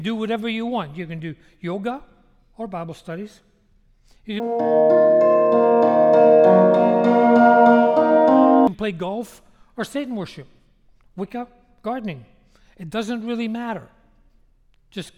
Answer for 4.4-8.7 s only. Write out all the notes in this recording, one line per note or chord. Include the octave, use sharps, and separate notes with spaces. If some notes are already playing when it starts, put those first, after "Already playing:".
Already playing: A#3
D#3
F4
C5
A#3
D#3
A#3
F#3
A#3
A#3
A#3
A#3
D#4
C4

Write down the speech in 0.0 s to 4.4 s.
do whatever you want. You can do yoga or Bible studies. You